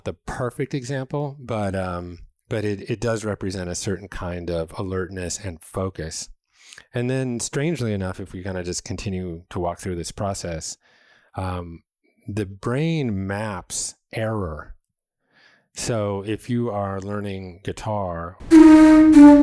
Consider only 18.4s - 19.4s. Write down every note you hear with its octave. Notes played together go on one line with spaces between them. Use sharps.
E4
D#4
D4